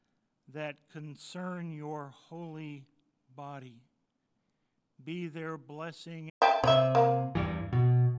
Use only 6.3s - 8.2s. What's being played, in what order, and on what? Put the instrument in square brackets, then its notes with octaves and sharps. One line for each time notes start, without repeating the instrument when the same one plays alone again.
[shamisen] E5 G5 A5
[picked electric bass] C3 [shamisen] C#5 E5
[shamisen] A#3
[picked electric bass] E2 G2 E3
B2